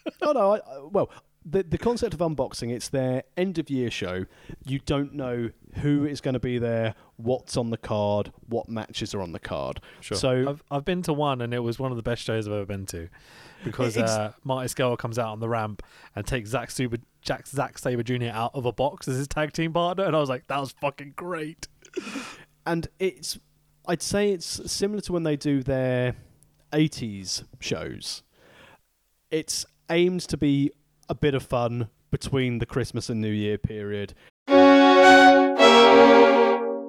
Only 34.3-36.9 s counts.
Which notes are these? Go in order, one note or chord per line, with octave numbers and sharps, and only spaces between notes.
C#4 F#4
F#5
A#3 C#4 G4 E5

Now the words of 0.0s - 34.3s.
oh no, I- well, the the concept of unboxing, it's their end of year show. You don't know who is going to be there, what's on the card, what matches are on the card. sure. So I've I've been to one and it was one of the best shows I've ever been to because Ex- uh, Marty Scurll comes out on the ramp and takes Zack Sabre Jack Zack Sabre Jr. out of a box as his tag team partner, and I was like, that was fucking great. and it's I'd say it's similar to when they do their 80s shows. It's aimed to be a bit of fun between the Christmas and New Year period.